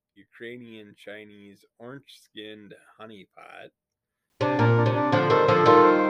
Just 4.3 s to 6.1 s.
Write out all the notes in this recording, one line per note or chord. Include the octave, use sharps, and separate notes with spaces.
C3 D4
A#2 A#4
D4
C3
D4
D3 F3 C5
D#3 G3 A4
D3 F3 A4
D#3 G3 F4
C5